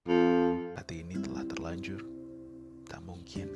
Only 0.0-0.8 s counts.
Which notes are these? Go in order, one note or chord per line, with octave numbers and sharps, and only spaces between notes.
F2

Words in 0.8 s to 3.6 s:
hati ini telah terlanjur, tak mungkin